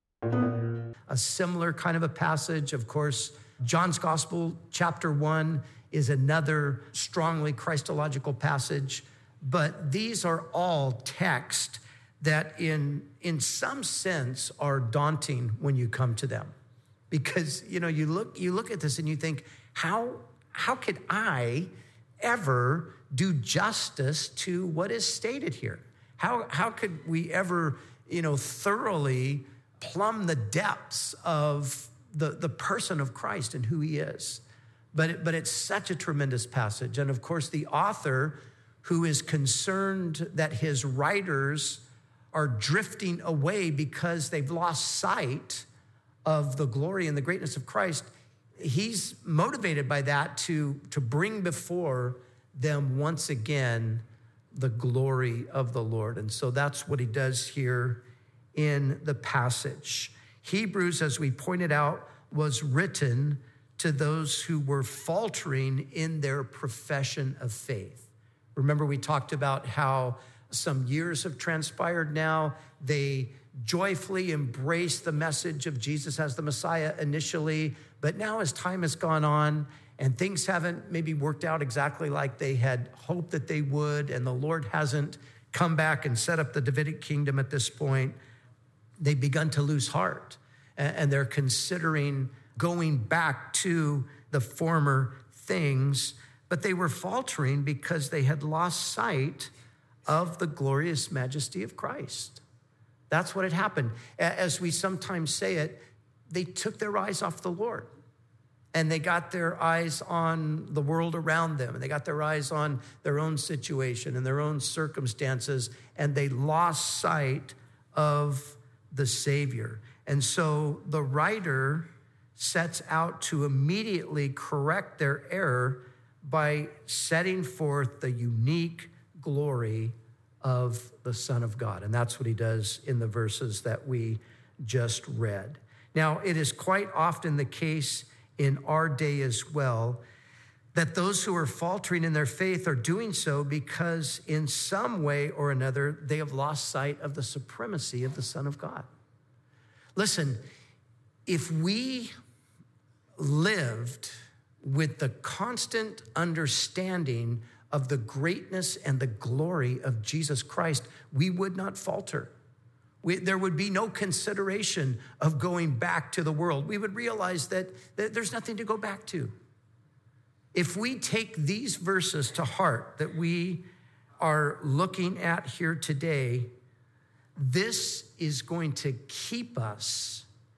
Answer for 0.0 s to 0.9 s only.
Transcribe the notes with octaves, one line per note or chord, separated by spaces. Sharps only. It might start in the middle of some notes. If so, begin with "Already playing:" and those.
A#2
B3
A#2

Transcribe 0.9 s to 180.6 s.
a similar kind of a passage. Of course, John's Gospel chapter one is another strongly Christological passage. But these are all texts that, in, in some sense, are daunting when you come to them. Because, you know, you look, you look at this and you think, how, how could I ever do justice to what is stated here? How, how could we ever, you know, thoroughly plumb the depths of the, the person of Christ and who he is? But, it, but it's such a tremendous passage. And of course, the author who is concerned that his writers are drifting away because they've lost sight of the glory and the greatness of Christ, he's motivated by that to, to bring before them once again the glory of the Lord. And so that's what he does here in the passage. Hebrews, as we pointed out, was written to those who were faltering in their profession of faith. Remember, we talked about how some years have transpired now. They joyfully embraced the message of Jesus as the Messiah initially, but now as time has gone on and things haven't maybe worked out exactly like they had hoped that they would, and the Lord hasn't come back and set up the Davidic kingdom at this point, they've begun to lose heart and they're considering going back to the former things, but they were faltering because they had lost sight of the glorious majesty of Christ. That's what had happened. As we sometimes say it, they took their eyes off the Lord and they got their eyes on the world around them and they got their eyes on their own situation and their own circumstances and they lost sight of the Savior. And so the writer sets out to immediately correct their error by setting forth the unique glory of the Son of God. And that's what he does in the verses that we just read. Now, it is quite often the case in our day as well that those who are faltering in their faith are doing so because, in some way or another, they have lost sight of the supremacy of the Son of God. Listen, if we lived with the constant understanding of the greatness and the glory of Jesus Christ, we would not falter. We, there would be no consideration of going back to the world. We would realize that, that there's nothing to go back to. If we take these verses to heart that we are looking at here today, this is going to keep us